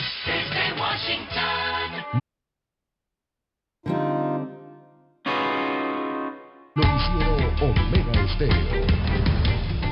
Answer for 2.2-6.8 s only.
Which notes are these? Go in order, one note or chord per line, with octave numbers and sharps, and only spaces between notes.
D3 G3 C4 D#4 F4
C#4 D#4 F4 F#4 G#4 B4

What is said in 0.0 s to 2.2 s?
desde Washington.